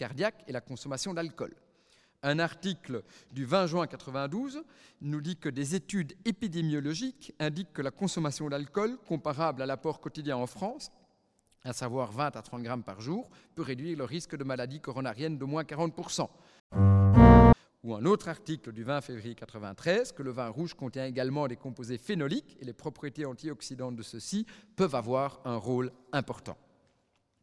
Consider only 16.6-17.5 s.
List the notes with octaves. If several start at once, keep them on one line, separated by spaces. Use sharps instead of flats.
G2
B1 A#3